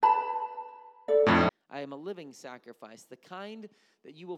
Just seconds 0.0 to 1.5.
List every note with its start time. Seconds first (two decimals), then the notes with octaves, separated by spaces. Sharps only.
0.03 B4 A5 B5
1.08 A4 D5
1.26 F2 A2 D4 D#4 E5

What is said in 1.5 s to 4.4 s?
I am a living sacrifice, the kind that you will